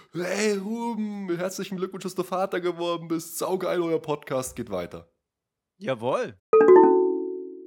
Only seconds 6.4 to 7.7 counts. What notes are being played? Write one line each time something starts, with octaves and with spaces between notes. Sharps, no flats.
A4
D4
F#4
E4
C#4